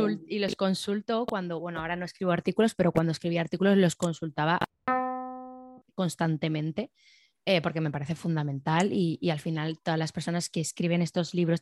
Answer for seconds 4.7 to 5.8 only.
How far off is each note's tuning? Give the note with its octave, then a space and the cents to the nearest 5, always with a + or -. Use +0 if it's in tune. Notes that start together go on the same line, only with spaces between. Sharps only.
C4 -45